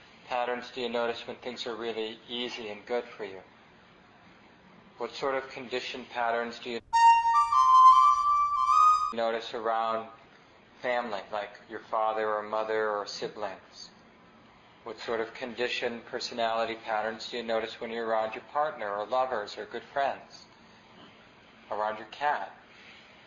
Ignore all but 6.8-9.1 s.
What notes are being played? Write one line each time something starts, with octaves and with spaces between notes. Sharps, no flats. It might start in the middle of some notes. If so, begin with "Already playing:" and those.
A#5
D6
C6
C6
C6
D6
D6
C6
D6
D#6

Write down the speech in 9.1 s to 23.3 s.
notice around family, like your father or mother or siblings? What sort of conditioned personality patterns do you notice when you're around your partner or lovers or good friends? Around your cat?